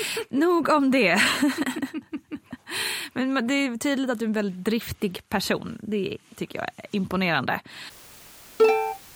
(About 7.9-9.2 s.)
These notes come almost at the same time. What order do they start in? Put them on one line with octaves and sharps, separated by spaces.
A4 A5 G5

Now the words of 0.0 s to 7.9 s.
Nog om det. Men det är tydligt att du är en väldigt driftig person. Det tycker jag är imponerande.